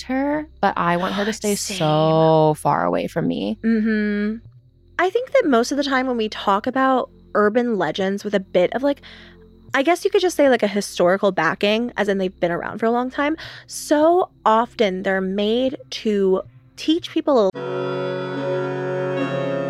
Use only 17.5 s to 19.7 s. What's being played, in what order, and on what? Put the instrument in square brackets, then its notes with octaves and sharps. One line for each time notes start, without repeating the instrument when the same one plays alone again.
[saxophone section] C#3 F#3 A3 C#4 B4
C#3 F#3 A3 C#4
C#3 F3 A3 C4 C#5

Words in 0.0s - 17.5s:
her, but I want her to stay Same. so far away from me. Mm-hmm. I think that most of the time when we talk about urban legends with a bit of like, I guess you could just say like a historical backing, as in they've been around for a long time, so often they're made to teach people a